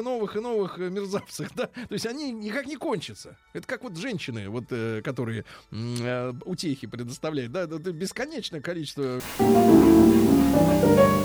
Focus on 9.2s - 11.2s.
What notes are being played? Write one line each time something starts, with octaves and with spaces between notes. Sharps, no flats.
A2 G3 A#3 G4
F4
D2 C#3 F3 A3 E4
E4
A2 G3 A#3
C#2 C#3 F3
G2 E3 G3 D4
D4
G2 D3 A3 A#4
C#5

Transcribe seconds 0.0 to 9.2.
новых и новых э, мерзавцах, да. То есть они никак не кончатся. Это как вот женщины, вот, э, которые э, утехи предоставляют, да, это бесконечное количество Но